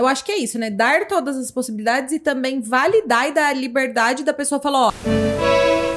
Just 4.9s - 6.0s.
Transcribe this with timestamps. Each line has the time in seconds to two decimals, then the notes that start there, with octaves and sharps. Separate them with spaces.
5.03 G1 C#3 A3 D5
5.37 E4 B4 C#5 E5